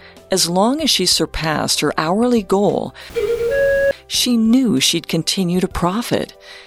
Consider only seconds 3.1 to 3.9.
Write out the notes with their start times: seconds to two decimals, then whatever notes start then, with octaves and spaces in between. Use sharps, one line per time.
3.15 A#4
3.21 G#4
3.27 A#4
3.38 A#4
3.49 C#5